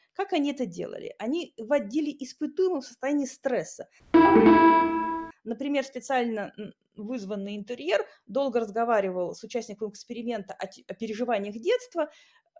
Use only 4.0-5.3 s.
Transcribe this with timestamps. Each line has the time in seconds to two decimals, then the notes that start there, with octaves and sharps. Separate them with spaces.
4.14 E4
4.25 G4
4.35 A3
4.46 E4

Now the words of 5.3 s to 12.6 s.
Например, специально вызванный интерьер долго разговаривал с участником эксперимента о, о переживаниях детства.